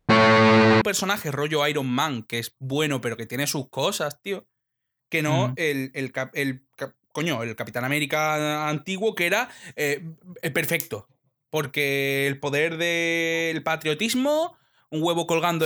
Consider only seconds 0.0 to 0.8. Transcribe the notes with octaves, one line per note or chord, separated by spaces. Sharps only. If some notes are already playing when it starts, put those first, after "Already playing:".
A3 C#5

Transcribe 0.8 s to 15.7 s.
personaje rollo Iron Man, que es bueno, pero que tiene sus cosas, tío. Que no Mm. el, el, cap- el cap- coño, el Capitán América antiguo, que era eh, eh, perfecto. Porque el poder del patriotismo, un huevo colgando